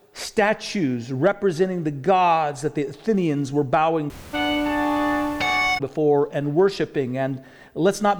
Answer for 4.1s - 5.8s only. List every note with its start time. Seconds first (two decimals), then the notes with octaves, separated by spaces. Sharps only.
4.33 B3 D4 F#5
4.64 F#4 G#4 A5
5.42 F#4 G#4 D5 F#5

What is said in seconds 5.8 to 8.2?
before and worshiping. And let's not